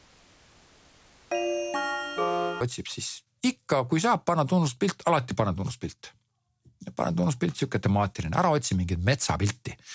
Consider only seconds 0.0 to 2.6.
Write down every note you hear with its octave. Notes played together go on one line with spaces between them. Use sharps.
F4 D5 F5 D#7 F7
D4 C#6 F6 A#6
F3 G#4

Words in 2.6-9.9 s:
otsib, siis ikka, kui saab panna tunnuspilt, alati pane tunnuspilt. pane tunnuspilt sihuke temaatiline, ära otsi mingit metsapilti,